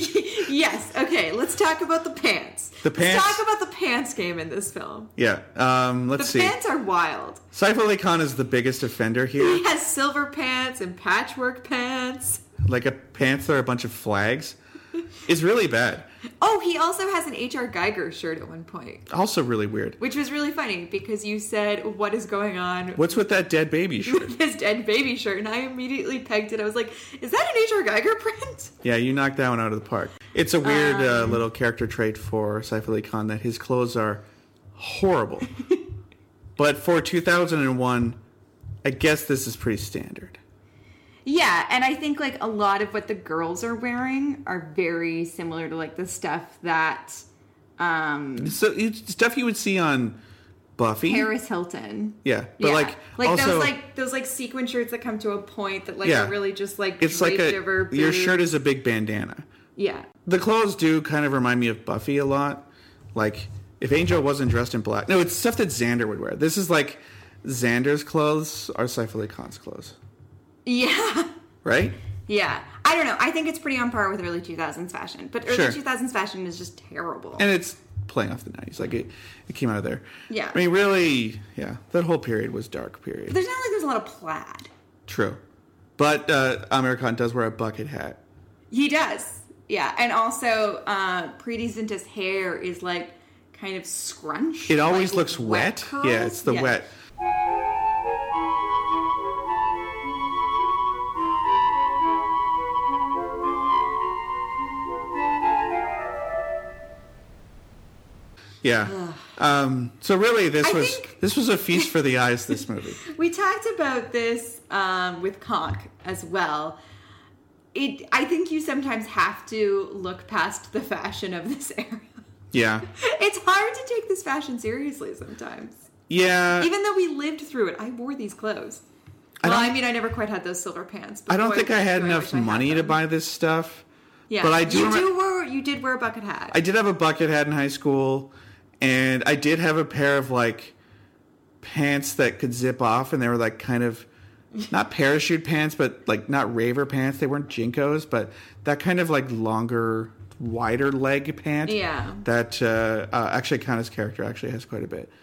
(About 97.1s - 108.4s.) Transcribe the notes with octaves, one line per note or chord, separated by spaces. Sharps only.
F4 F#5 G#5
G#4 C5 G5 A5
A#5
F4 G5 A5
A#4 C#5 G#5 A#5
E4 B5 C#6
G#4 B4
E4
G4 A#4 C#5
F4 A5 B5
A4 C5 B5 C#6
C#4
F4 A4
F#4
B4
E4 A#5 C6
G4 B4 A5 B5
C6
C#4 B5 C#6
E4
G#4
F#4
B4
C#4
F4 A4 C5
C#4 C6 D6
F#4 A4 B5 C#6
F#4 A#5 C6
B4
C#4
F4 G#4 B4
D4 A5 B5
F4 A4 G#5 A#5
F#4 F5 G5
D#5 F5
B4 D5 E5
D5 E5
F#4 D5 E5